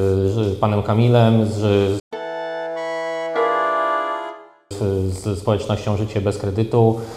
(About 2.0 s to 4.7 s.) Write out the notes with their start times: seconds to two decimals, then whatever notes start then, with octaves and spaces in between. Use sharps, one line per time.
2.13 E3 A4 F#5 A5
2.76 B5 C#6
3.35 D4 E4 F4 G#4 A#4 E5 F5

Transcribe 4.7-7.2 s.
z, społecznością Życie bez kredytu.